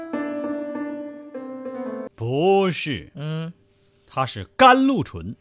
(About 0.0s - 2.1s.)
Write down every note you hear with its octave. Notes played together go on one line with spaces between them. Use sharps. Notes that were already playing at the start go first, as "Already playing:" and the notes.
Already playing: E4
D4
D4
D4
C4
C4
B3
A3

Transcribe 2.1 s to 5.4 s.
不是，嗯它是甘露醇。